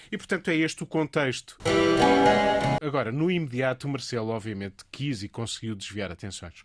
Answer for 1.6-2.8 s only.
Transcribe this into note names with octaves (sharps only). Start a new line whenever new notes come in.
E3 G3 G4
G3 B3 C#4
G#3
E2 C#3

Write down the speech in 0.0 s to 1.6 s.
E, portanto, é este o contexto.